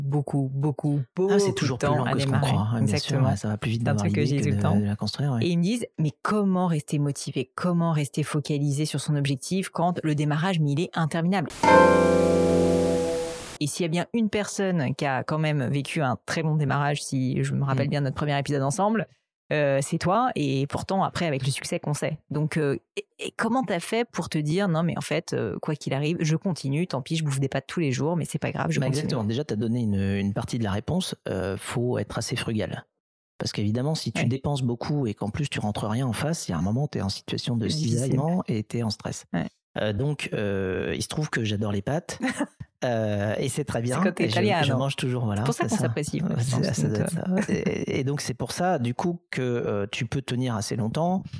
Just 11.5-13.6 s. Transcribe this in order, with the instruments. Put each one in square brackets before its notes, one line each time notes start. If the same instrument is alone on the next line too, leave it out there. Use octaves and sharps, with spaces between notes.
[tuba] F2 [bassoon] E3 [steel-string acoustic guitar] G3 [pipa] D4 C5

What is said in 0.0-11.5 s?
beaucoup, beaucoup, beaucoup Ah, c'est toujours de plus temps à que ce qu'on démarrer. croit. hein, sûr, Exactement. ouais, ça va plus vite C'est un d'avoir truc que j'ai tout le temps. de la construire. ouais. Et ils me disent, mais comment rester motivé? Comment rester focalisé sur son objectif quand le démarrage, mais il est interminable?